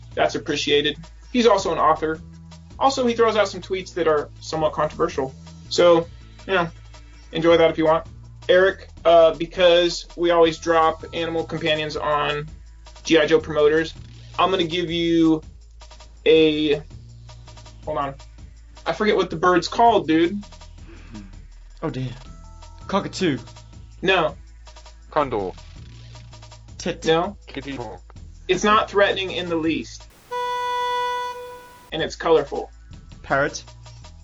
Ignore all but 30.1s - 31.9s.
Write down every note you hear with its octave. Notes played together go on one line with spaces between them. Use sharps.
B4